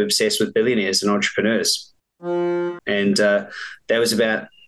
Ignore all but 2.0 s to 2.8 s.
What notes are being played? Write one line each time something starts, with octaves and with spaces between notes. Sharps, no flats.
F3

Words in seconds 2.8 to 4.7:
And uh, that was about